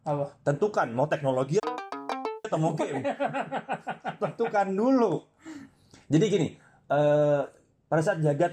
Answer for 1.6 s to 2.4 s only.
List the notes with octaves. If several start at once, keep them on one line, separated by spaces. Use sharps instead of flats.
D#3 B3
G4
C#3
C4 G5
A4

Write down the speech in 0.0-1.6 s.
Apa? tentukan mau teknologi